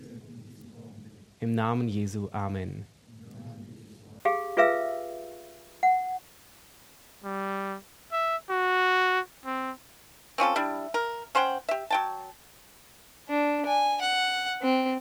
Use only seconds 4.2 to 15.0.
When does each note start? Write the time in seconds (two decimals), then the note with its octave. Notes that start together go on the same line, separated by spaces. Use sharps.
4.25 G4 G#4 F5
4.57 F4 G#4 B4 E5 F5 E6
5.83 F#5
7.24 G3
8.12 E5
8.50 F#4
9.46 C4
10.38 C4 C#4 F4 A4
10.56 G3 D4 E4
10.94 A#4
11.35 C#4 C5 F#5 G5
11.69 G4 E5
11.90 F#3 G5 A5
13.29 D4
13.66 G#5
14.02 F#5
14.62 C4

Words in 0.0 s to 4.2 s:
Im Namen Jesu. Amen.